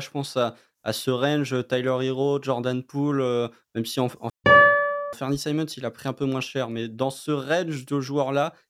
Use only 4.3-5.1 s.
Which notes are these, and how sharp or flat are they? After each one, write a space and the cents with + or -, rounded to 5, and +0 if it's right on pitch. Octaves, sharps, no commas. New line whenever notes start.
D5 -30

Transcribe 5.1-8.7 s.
Fernie Simons, il a pris un peu moins cher. Mais dans ce range de joueurs-là,